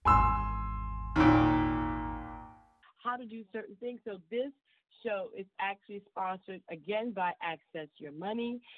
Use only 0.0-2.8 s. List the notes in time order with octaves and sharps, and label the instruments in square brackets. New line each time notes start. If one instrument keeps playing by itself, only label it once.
[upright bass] G#1 E2 [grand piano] G#5 C6 E6
[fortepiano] D#2 A#2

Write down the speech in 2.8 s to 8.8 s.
how to do certain things. So this show is actually sponsored again by Access Your Money,